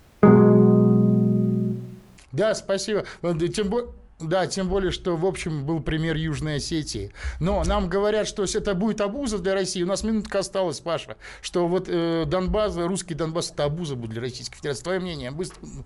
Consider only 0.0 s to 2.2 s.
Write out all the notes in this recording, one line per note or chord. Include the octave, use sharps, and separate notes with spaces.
B2 F#3 G#3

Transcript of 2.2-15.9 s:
Да, спасибо. Тем более... Да, тем более, что, в общем, был пример Южной Осетии. Но нам говорят, что это будет обуза для России. У нас минутка осталась, Паша, что вот э, Донбасс, русский Донбасс, это обуза будет для Российской Федерации. Твое мнение, быстро,